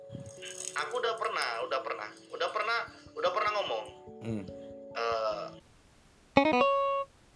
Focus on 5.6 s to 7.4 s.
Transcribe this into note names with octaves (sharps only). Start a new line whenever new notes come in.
C#4
D#4
B3
C#5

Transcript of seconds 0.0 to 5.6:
aku udah pernah udah pernah udah pernah udah pernah ngomong Hmm. eh